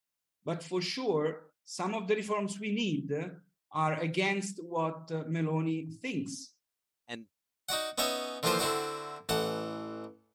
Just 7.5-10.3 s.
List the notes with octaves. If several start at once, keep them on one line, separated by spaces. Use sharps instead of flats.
D#4 F#4 D5 F#5
B3 C#4 D#4 C#5 E5 G#5
D3 E3 F3 A#3 F4 C5
D3 C4 E4 F#4 D5
A1 E3 A4 F#5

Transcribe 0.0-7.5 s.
But for sure, some of the reforms we need are against what uh, Meloni thinks. And